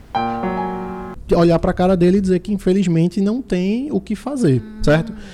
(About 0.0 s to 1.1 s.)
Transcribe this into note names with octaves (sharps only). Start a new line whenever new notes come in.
A#2 G5
F#3
G#5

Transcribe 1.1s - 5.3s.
olhar para a cara dele e dizer que infelizmente não tem o que fazer, certo?